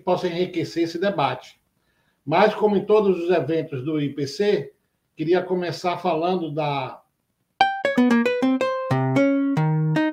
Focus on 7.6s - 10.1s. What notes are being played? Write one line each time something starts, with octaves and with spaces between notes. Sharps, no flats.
G5
C#5
B3
A#3
B4
C4
C5
C3
C#4
D#3
D#4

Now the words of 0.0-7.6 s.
possa enriquecer esse debate. Mas, como em todos os eventos do IPC, queria começar falando da,